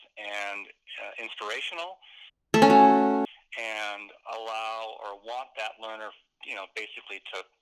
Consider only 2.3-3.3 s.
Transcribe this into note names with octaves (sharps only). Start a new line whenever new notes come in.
A3
C#4
F#4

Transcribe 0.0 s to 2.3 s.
and uh, inspirational